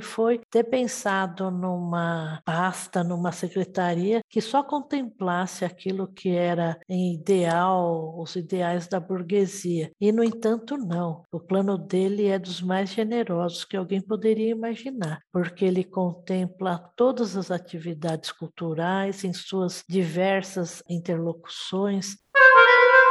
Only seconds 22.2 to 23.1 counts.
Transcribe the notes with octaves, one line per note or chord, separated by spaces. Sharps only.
C#5
C5
A#4
B4
C5